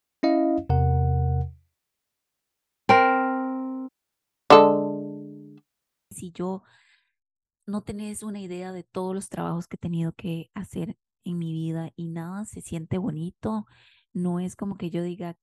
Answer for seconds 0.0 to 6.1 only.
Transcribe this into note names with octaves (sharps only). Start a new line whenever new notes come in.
C#4 E4 D#5 F5
E2 C3 A#4 F#5
C4 A#4
D3 G#3 A4